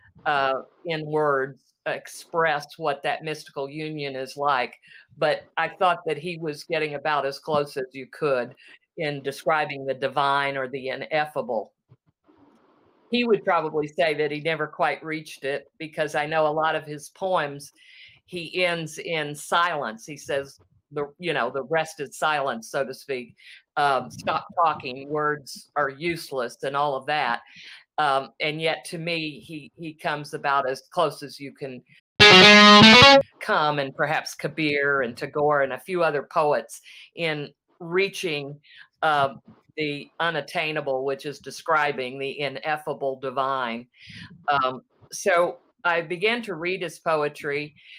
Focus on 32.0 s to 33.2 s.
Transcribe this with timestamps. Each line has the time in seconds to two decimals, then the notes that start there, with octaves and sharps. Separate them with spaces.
32.20 G#3
32.30 F#3
32.41 G#3
32.83 A3
32.93 B3
33.02 C#4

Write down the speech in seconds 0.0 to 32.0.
uh, in words express what that mystical union is like, but I thought that he was getting about as close as you could in describing the divine or the ineffable. He would probably say that he never quite reached it because I know a lot of his poems he ends in silence. He says the you know the rest is silence, so to speak. Um, stop talking. Words are useless, and all of that. Um, and yet, to me, he he comes about as close as you can